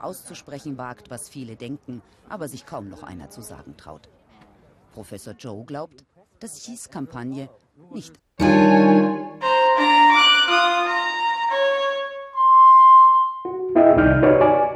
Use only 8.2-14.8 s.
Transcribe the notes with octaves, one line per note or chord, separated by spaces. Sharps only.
D#3 G3 D4 F4 C#5 G#5
C5 A#5
D4 A#5
D6 F#6
F4 D#6
A#5
C#5
C6
F#4
B3 E4 G#4 D#5 E5 G5
C2 D#3 D#4 D5 F6 G6
D#4 F#4 G4 B4 C#5 D5
D5 G#5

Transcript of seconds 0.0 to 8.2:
auszusprechen wagt, was viele denken, aber sich kaum noch einer zu sagen traut. Professor Joe glaubt, dass Xis Kampagne nicht